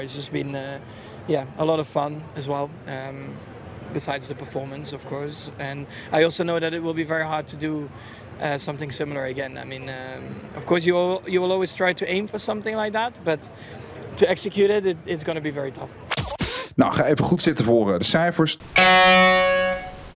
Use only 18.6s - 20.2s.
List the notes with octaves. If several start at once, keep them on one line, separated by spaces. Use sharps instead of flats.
C#5 F#5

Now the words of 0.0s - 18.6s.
It's just been, uh, yeah, a lot of fun as well. Um, besides the performance, of course. And I also know that it will be very hard to do uh, something similar again. I mean, um, of course, you will, you will always try to aim for something like that, but to execute it, it it's going to be very tough. Nou, ga even goed zitten voor eh, de cijfers.